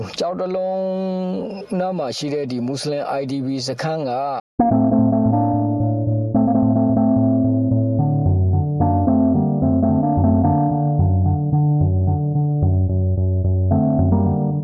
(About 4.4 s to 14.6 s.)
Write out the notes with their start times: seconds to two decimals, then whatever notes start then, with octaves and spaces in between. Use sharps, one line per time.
4.59 A#3
4.71 A2 A3 C4
4.91 A3 C4
4.99 A2
5.12 A3 C4
5.26 A2
5.32 A#3 D4
5.53 A2
5.80 A2
6.07 A2
6.34 A2 A3 C4
6.47 A#3
6.54 A3 C4
6.62 A2
6.75 A3 C4
6.89 A2
6.96 A3 C4
7.16 A2
7.44 A2
7.71 A2
7.99 D3
8.25 F#2
8.53 D3
8.80 F#2 A#3 D4
9.07 F#2 A3 C4
9.34 D3 G3 A#3
9.62 F#2 A3 C4
9.82 A3 C4
9.89 D3
10.03 A#3 D4
10.17 F#2
10.23 A3 C4
10.43 D3 A#3 D4
10.71 D3
10.99 F#2
11.25 D3
11.53 D3
11.81 F#2
12.07 D3
12.35 D3
12.62 F#2
12.89 F#2
13.17 F#2
13.44 F#2
13.71 D3 A3 C4
13.99 F#2
14.12 G3 A#3
14.26 D3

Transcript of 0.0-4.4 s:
ကြောက်တလုံး နားမှာရှိတဲ့ဒီမွတ်စလင် IDP စခန်းက